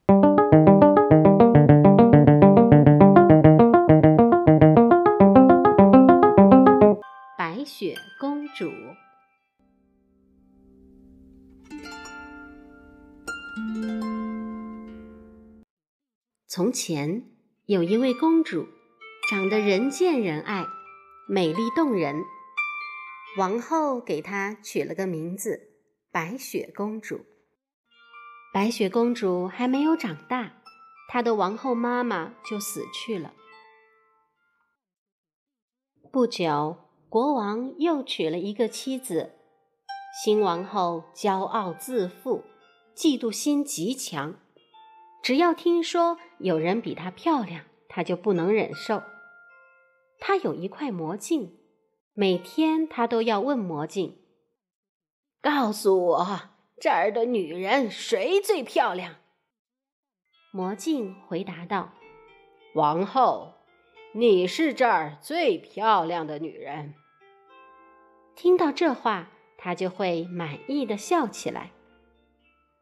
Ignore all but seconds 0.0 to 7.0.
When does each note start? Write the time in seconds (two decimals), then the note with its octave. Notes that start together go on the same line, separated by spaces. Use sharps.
0.09 G3
0.23 D4
0.38 G#4
0.52 D#3
0.67 G3
0.82 D4
0.97 G#4
1.11 D#3
1.25 G3
1.40 A#3
1.55 D3
1.69 D3
1.85 G3
1.99 A#3
2.13 D3
2.27 D3
2.42 G3
2.57 A#3
2.72 D3
2.87 D3
3.01 G3
3.16 F4
3.30 D#3
3.44 D#3
3.59 A#3
3.74 F4
3.89 D#3
4.03 D#3
4.19 A#3
4.32 F4
4.47 D#3
4.61 D#3
4.77 A#3
4.91 F4
5.06 G#4
5.20 G3
5.36 C4
5.50 F4
5.65 G#4
5.79 G3
5.93 C4
6.09 F4
6.23 G#4
6.38 G3
6.52 C4
6.66 G#4
6.81 G#3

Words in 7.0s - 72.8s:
《白雪公主》。从前有一位公主，长得人见人爱，美丽动人。王后给她取了个名字——白雪公主。白雪公主还没有长大，她的王后妈妈就死去了。不久，国王又娶了一个妻子。新王后骄傲自负，嫉妒心极强。只要听说有人比她漂亮，她就不能忍受。她有一块魔镜，每天她都要问魔镜：“告诉我，这儿的女人谁最漂亮？”魔镜回答道：“王后，你是这儿最漂亮的女人。”听到这话，她就会满意的笑起来。